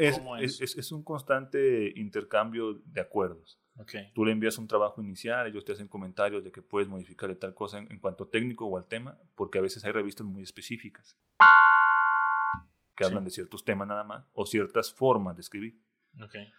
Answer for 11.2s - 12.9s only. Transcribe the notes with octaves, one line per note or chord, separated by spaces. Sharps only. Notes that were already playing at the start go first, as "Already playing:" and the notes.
A5 C6 C#6 F6 F#6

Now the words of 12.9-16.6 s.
que Sí. hablan de ciertos temas nada más o ciertas formas de escribir. ok.